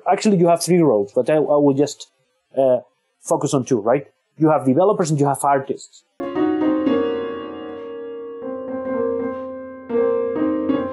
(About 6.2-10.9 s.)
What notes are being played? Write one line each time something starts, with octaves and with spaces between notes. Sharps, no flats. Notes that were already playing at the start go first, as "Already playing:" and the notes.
Already playing: C#4 F4
D#4 F#4
C4 D#4
A#3 C#4
C4
C4
C4
A#3
C4
A#3
C4
C4 D#4
C#4
C4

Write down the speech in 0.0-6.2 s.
Actually, you have three roles, but I, I will just uh, focus on two. Right? You have developers and you have artists.